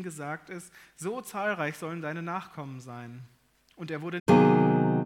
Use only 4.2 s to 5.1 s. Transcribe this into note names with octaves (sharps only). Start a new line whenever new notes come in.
C3 D#3 F#3 A#3 B3 G#4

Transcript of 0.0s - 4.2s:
gesagt ist, so zahlreich sollen deine Nachkommen sein. Und er wurde